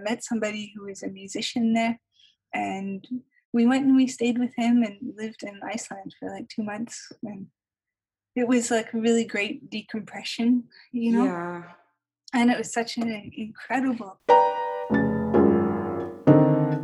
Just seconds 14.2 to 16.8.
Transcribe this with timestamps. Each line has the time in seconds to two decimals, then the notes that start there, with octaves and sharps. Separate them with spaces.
14.29 B4 D5 G5 A#5
14.90 F1 C#3 A6
15.34 G#1 F#2 G#3 F4
16.27 D3 D#3 C4 D4 D#4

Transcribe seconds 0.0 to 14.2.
met somebody who was a musician there, and we went and we stayed with him and lived in Iceland for like two months, and it was like a really great decompression, you know. Yeah. And it was such an incredible